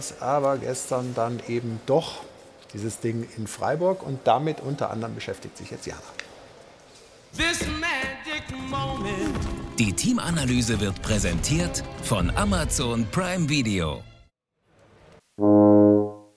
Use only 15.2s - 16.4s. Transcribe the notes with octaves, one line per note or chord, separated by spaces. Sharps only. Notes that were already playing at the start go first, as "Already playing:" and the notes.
G#2